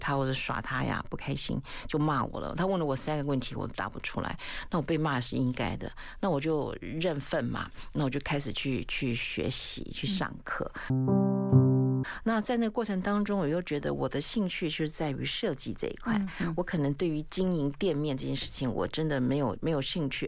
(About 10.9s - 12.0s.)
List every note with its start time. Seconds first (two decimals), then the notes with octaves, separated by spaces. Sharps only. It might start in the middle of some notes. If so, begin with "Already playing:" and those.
Already playing: C3
11.08 G3
11.52 C3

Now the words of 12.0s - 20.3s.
那在那个过程当中，我又觉得我的兴趣是在于设计这一块。我可能对于经营店面这件事情，我真的没有没有兴趣。